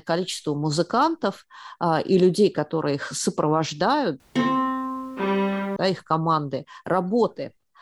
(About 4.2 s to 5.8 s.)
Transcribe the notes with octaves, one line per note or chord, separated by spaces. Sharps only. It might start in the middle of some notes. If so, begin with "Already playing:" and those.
C4
G3